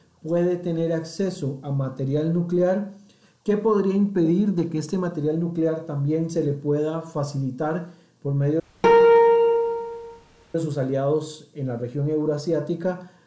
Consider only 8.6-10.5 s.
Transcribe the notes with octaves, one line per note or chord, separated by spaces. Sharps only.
A#4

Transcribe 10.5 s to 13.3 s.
de sus aliados en la región euroasiática